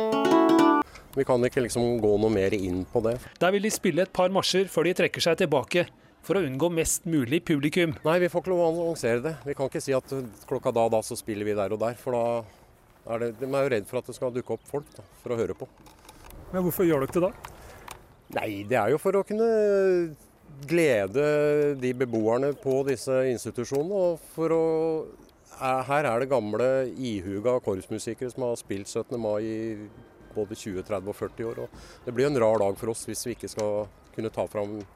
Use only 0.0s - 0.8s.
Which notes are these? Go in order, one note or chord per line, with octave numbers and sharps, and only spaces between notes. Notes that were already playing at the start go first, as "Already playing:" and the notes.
Already playing: A3
C#4
F#4
E4
E4
D4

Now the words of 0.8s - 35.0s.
Vi kan ikke liksom gå noe mer inn på det. Der vil de spille et par marsjer før de trekker seg tilbake for å unngå mest mulig publikum. Nei, vi får ikke lov å annonsere det. Vi kan ikke si at klokka da og da så spiller vi der og der. For da er det, de er jo redd for at det skal dukke opp folk da, for å høre på. Men hvorfor gjør dere det da? Nei, det er jo for å kunne glede de beboerne på disse institusjonene. og for å her er det gamle ihuga korpsmusikere som har spilt 17. mai i både 20, 30 og 40 år. og Det blir en rar dag for oss hvis vi ikke skal kunne ta fram